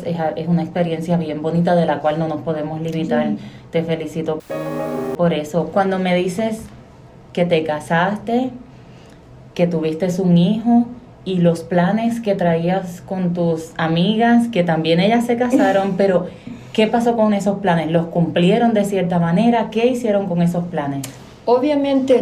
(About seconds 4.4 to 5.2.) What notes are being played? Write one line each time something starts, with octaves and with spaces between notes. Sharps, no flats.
D#3 C#5 D#5
E2
E2 C#5 D#5
C3